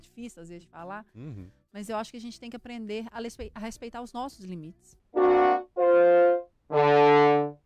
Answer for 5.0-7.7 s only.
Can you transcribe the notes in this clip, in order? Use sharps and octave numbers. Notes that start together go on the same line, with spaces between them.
A#3 C4 D4 F#4
F4 C5
D3